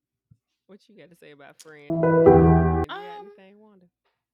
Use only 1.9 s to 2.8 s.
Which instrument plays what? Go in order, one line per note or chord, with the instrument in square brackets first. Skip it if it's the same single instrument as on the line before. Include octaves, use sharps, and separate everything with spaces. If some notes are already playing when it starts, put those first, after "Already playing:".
Already playing: [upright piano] E3
B4
E2 G4